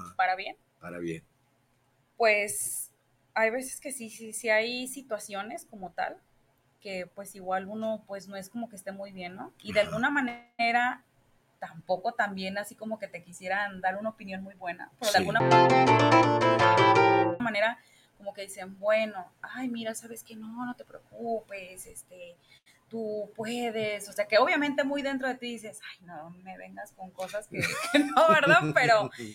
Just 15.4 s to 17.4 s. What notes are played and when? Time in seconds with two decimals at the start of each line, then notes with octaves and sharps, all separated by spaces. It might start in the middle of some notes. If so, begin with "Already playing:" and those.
Already playing: C3 F3 A3
15.51 F4 A4
15.70 C4
15.87 A#2 A3 D4
15.99 D4
16.11 C4 E4
16.23 D4
16.41 C4 E4
16.59 A2 F3 A3 D4 F4
16.77 E4 G4
16.95 G4 A#4